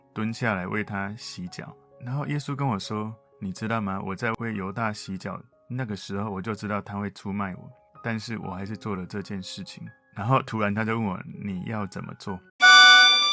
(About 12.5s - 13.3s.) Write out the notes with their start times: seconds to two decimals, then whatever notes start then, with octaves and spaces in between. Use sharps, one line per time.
12.63 F#5 D6